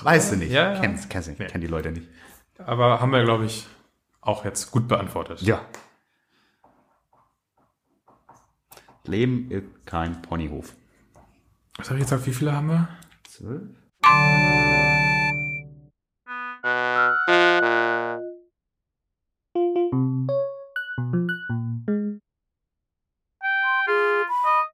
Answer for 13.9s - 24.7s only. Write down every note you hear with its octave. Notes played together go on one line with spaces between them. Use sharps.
C2 D3 F#3 A5 C6 D6 D7
B3
B2 F#5
E6 F6
F3 F4 D#5
A#2
F4
F4
C3
C#5
F#6
B2
F3
F#6
A#2
G#3
G5
C6
F4 G#4
B5
D#5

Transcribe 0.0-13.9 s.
Weißt du nicht. Ja, ja. Kennst, kennst nicht. Kennen die Leute nicht. Aber haben wir, glaube ich, auch jetzt gut beantwortet. Ja. Leben ist kein Ponyhof. Was habe ich gesagt? Wie viele haben wir? Zwölf?